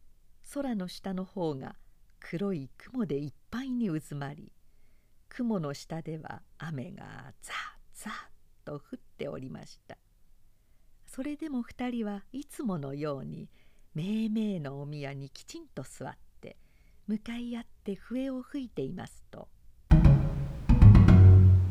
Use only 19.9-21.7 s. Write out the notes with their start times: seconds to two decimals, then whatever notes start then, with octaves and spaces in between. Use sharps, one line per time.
19.91 D#3
20.04 C#3
20.69 B2
20.82 G#2
20.95 F#2
21.08 F#2